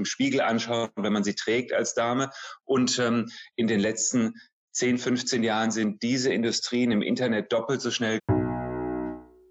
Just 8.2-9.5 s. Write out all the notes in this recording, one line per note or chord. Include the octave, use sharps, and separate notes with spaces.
B1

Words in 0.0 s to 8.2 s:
im Spiegel anschauen, wenn man sie trägt als Dame. Und ähm, in den letzten 10, 15 Jahren sind diese Industrien im Internet doppelt so schnell